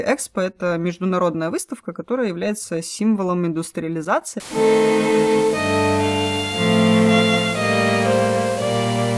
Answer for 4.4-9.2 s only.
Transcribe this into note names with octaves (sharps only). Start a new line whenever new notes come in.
D#3 A3 C4 D#4 A4
A4
G2 D3 A3 D#5
F5
A2 F3 A3 C4
F5
A2 G3 A#3 D#5
C5
A#2 G3 A#3 D5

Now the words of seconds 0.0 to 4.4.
Экспо– это международная выставка, которая является символом индустриализации,